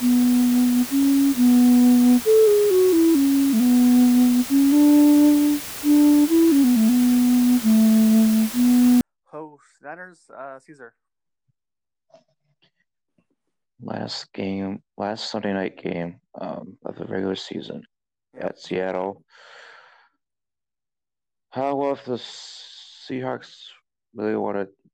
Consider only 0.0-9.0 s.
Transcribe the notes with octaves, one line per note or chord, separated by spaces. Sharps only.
B3
C#4
B3
A4
G#4
F#4
E4
C#4
A3
B3
C#4
D4
D4
E4
C#4
B3
A3
B3
A3
B3